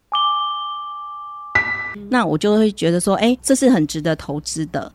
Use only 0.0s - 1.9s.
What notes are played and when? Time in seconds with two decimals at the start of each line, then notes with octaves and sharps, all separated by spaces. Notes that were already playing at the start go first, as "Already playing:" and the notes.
0.12 G#5 D6 G7
1.55 B6